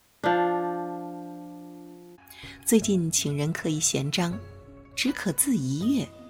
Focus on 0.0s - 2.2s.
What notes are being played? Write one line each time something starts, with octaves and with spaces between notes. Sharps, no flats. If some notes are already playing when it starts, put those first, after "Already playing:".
F3 D4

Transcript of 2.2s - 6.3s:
最近请人刻一闲章，只可字一阅，